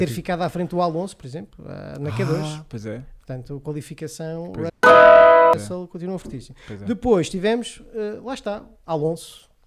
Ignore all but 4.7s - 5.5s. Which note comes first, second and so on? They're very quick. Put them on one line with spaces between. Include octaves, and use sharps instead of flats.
B4 D#5 E4